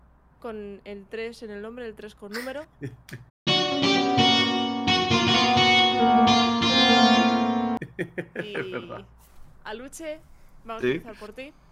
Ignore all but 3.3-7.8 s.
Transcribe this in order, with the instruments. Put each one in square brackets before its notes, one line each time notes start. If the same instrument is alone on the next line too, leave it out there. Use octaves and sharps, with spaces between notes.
[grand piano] D4 [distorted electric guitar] F#4
[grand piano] C#4
[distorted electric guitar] G4
[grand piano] B3
[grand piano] A#3 [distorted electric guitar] F#4
[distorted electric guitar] F#4
[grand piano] A#3 [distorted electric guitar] F4
[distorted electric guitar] F#4
[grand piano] B3 [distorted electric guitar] F4
[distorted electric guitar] F#4
[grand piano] B3
A#3
A3
A#3
[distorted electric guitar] F4
F4
[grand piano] C4
B3
A#3
A3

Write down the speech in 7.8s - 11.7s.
Y. Aluche, vamos Sí. a empezar por ti.